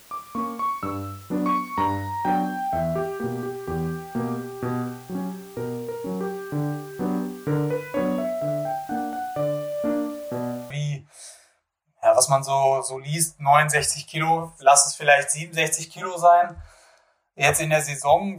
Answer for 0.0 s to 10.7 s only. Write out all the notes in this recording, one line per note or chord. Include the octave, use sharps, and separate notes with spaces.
D6
A#3 C#4 C#6
C#6
G2 E6
F#3 B3 D4
C#6
G2 A#5
F#3 B3 D4 G5
E2 E5
G4
B2 A#3 G4
G4
E2 G4
B2 A#3
B2
F#3
C#4
B2 A#4
A#4
F#3 C#4
G4
D3
F#3 B3 D4
D3 A#4
B4
F#3 B3 D4 C#5
E5
D3 E5
G5
A#3 D4 F#5
F#5
D3 D5
A#3 D4
B2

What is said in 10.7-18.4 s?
wie, ja, was man so, so liest, 69 Kilo, lass es vielleicht 67 Kilo sein. Jetzt in der Saison